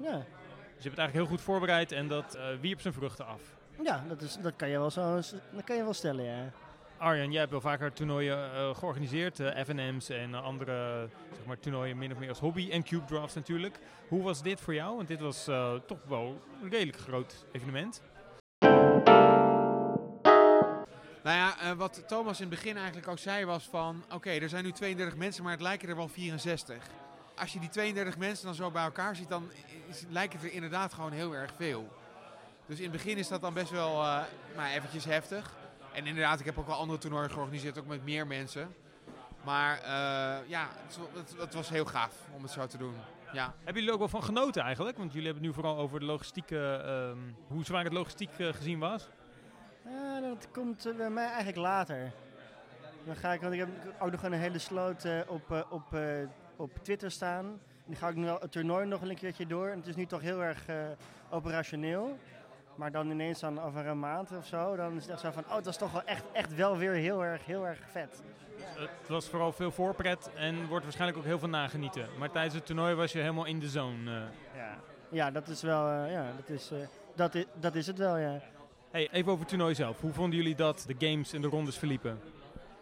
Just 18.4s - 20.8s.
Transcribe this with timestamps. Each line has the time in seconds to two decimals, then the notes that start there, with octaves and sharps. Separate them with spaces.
18.62 G1 C#2 D3 C4 E4 G5
19.06 C#2 G3 A#3 E4 A4 A#4
20.25 D#4 F#4 G#4 D#5 E5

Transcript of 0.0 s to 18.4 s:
Ja. Dus je bent eigenlijk heel goed voorbereid en dat eh, wierp zijn vruchten af. Ja, dat, is, dat kan je wel zo dat kan je wel stellen, ja. Arjan, jij hebt wel vaker toernooien eh, georganiseerd. eh, FNM's en andere zeg maar, toernooien min of meer als hobby. En Cube Drafts natuurlijk. Hoe was dit voor jou? Want dit was eh, toch wel een redelijk groot evenement.